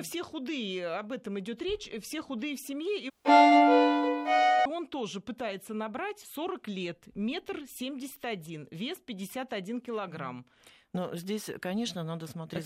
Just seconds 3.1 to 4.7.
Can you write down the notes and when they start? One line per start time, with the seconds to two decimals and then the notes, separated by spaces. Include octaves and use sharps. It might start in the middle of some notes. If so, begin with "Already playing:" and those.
3.26 D4 F5
3.68 B4
4.27 D#5 F#5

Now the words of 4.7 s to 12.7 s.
он тоже пытается набрать 40 лет, метр семьдесят один, вес 51 килограмм. Но здесь, конечно, надо смотреть